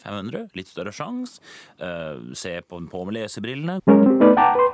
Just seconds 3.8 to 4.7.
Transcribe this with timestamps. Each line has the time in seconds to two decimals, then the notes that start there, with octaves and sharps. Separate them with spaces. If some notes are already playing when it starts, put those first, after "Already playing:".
3.87 F#3 G#3 C#4 A#4 C#5
4.06 C4 G4
4.20 A3 B3 D#4 B4 D5
4.37 F#5 G5 A5 A#5 D6
4.55 B4 C6